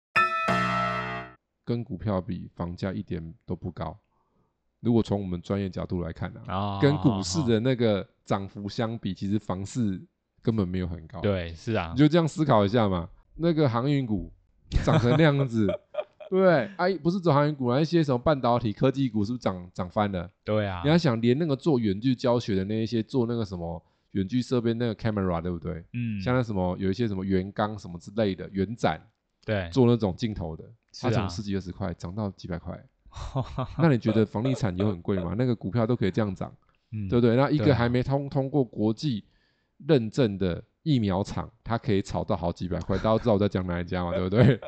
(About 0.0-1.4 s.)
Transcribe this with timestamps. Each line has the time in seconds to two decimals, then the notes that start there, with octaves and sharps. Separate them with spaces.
0.16 E5 E6 A6 D#7
0.48 B1